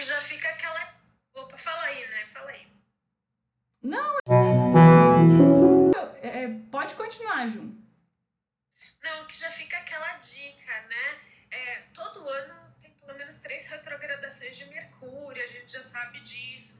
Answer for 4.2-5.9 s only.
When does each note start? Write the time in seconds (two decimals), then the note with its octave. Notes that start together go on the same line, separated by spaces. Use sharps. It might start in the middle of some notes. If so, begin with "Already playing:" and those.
4.29 B2 F#3
4.52 B2
4.73 E3 F#4
4.95 A3
5.17 E3
5.39 C#4
5.61 F#4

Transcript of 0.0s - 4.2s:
já fica aquela Opa, fala aí, né? Fala aí. Não,